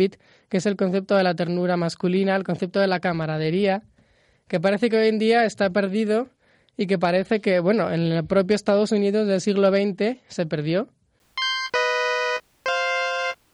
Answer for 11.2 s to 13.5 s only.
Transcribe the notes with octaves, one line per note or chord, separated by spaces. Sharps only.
C6 G6
B4 D#5
C5 F5